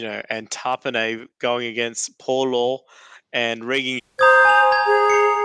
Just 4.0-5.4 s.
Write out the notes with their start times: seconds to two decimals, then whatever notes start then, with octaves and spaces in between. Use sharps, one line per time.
4.19 C5 A#5 D#6 G#6
4.45 G#5 A#5 F7
4.72 A#5 G#6
4.86 G#4
5.10 A#5 C7 C#7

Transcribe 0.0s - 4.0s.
know and Tapine going against Paulo and Regan